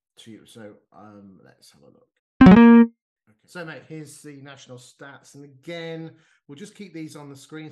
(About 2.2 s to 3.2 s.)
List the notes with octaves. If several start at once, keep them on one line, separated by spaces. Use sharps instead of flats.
C4
F#3
G#3
A#3